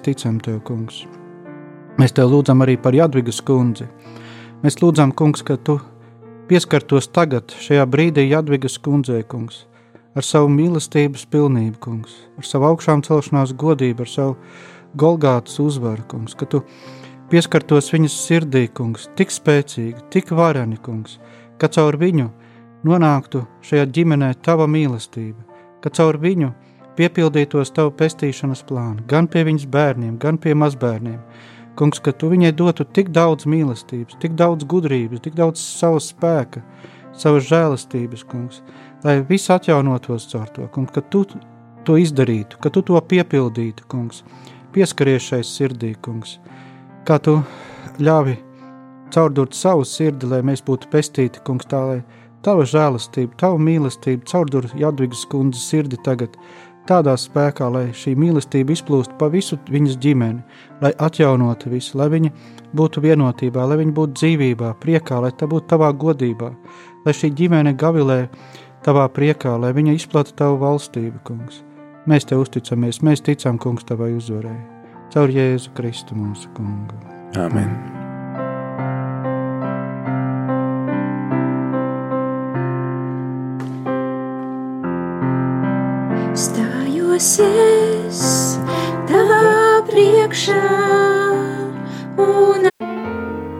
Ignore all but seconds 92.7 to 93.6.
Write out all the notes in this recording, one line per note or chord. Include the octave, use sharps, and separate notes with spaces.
A3 F4
F#4
A4
F2 A#4
D#3